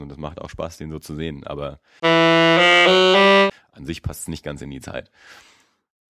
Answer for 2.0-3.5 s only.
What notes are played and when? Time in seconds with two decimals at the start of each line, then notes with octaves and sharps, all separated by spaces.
2.03 E3
2.58 F3
2.86 F#3
3.14 G3